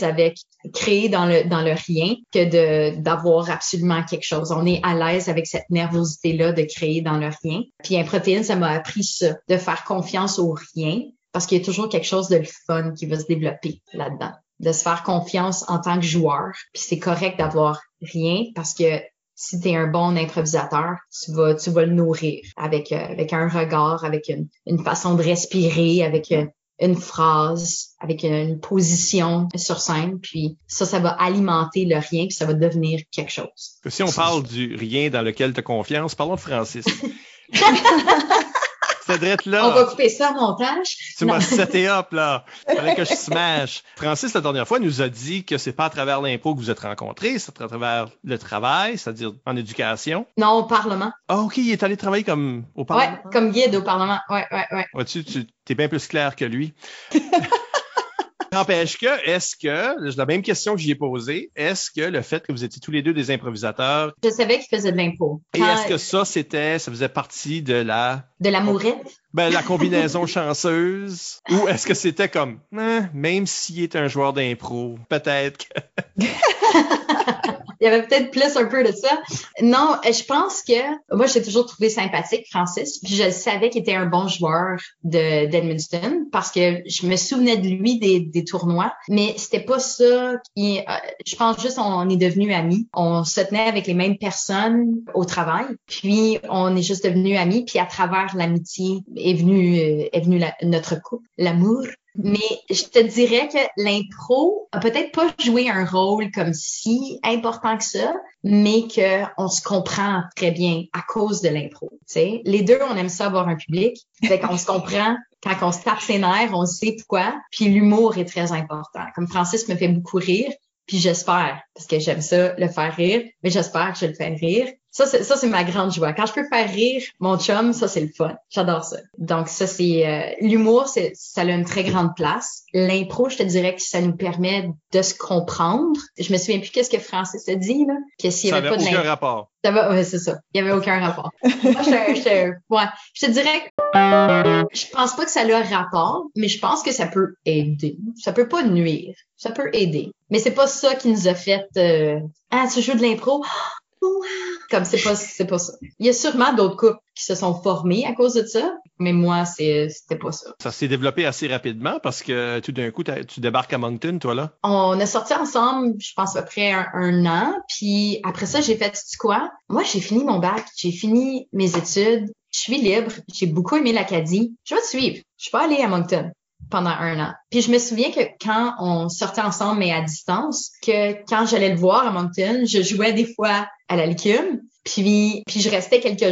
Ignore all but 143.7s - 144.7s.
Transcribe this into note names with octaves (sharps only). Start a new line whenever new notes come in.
D5
G3 G5
D#5
F3 C#5
E3 G#4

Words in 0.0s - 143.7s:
avec créer dans le dans le rien que d'avoir absolument quelque chose. On est à l'aise avec cette nervosité là de créer dans le rien. Puis un protéine, ça m'a appris ça, de faire confiance au rien, parce qu'il y a toujours quelque chose de fun qui va se développer là-dedans de se faire confiance en tant que joueur. Puis c'est correct d'avoir rien parce que si tu es un bon improvisateur, tu vas tu vas le nourrir avec euh, avec un regard, avec une, une façon de respirer, avec une, une phrase, avec une, position sur scène, puis ça, ça va alimenter le rien, puis ça va devenir quelque chose. Si on parle du rien dans lequel tu as confiance, parlons de Francis. là. On va couper ça au montage? Tu m'as seté up, là. Fallait que je smash. Francis, la dernière fois, nous a dit que c'est pas à travers l'impôt que vous êtes rencontrés, c'est à travers le travail, c'est-à-dire en éducation. Non, au Parlement. Ah, OK, il est allé travailler comme au Parlement. Ouais, comme guide au Parlement. Ouais, ouais, ouais. Vois-tu, tu es bien plus clair que lui. N'empêche que, est-ce que, la même question que j'y ai posée, est-ce que le fait que vous étiez tous les deux des improvisateurs. Je savais qu'il faisait de l'impro. Et est-ce que ça, c'était, ça faisait partie de la. De la mourette? Ben, la combinaison chanceuse. Ou est-ce que c'était comme, hein, même s'il est un joueur d'impro, peut-être que. Il y avait peut-être plus un peu de ça. Non, je pense que moi, j'ai toujours trouvé sympathique Francis. Puis je savais qu'il était un bon joueur de d'Edmundston parce que je me souvenais de lui des, des tournois, mais c'était pas ça. Qui, euh, je pense juste on est devenus amis. On se tenait avec les mêmes personnes au travail, puis on est juste devenus amis. Puis à travers l'amitié est venu euh, est venu notre couple, l'amour. Mais je te dirais que l'impro a peut-être pas joué un rôle comme si important que ça, mais qu'on se comprend très bien à cause de l'impro. Les deux, on aime ça avoir un public. Fait qu'on se comprend quand on se tape ses nerfs, on sait pourquoi. Puis l'humour est très important. Comme Francis me fait beaucoup rire, puis j'espère, parce que j'aime ça, le faire rire, mais j'espère que je le fais rire. Ça, c'est, ça, c'est ma grande joie. Quand je peux faire rire mon chum, ça, c'est le fun. J'adore ça. Donc, ça, c'est euh, l'humour, c'est, ça a une très grande place. L'impro, je te dirais que ça nous permet de se comprendre. Je me souviens plus qu'est-ce que Francis a dit, là. Que s'il y avait, pas aucun rapport. Ça va, ouais, c'est ça. Il y avait aucun rapport. Moi, je, je, ouais. je te dirais